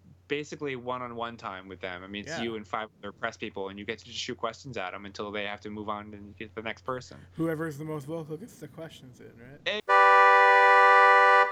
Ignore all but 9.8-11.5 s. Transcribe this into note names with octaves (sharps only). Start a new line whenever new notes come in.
G4 B4 D5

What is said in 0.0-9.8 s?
basically one-on-one time with them. I mean, it's Yeah. you and five other press people, and you get to just shoot questions at them until they have to move on and get the next person. Whoever's the most vocal gets the questions in, right?